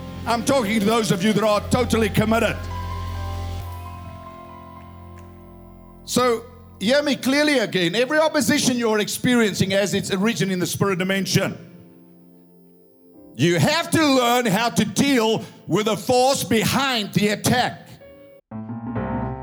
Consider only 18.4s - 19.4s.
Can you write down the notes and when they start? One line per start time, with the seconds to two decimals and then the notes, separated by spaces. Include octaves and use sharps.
18.51 A2
18.69 A#2
18.87 A#2
18.96 C2 C3
19.04 A2
19.13 A#2
19.22 C3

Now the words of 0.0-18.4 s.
I'm talking to those of you that are totally committed. So, hear me clearly again. Every opposition you're experiencing has its origin in the spirit dimension. You have to learn how to deal with the force behind the attack.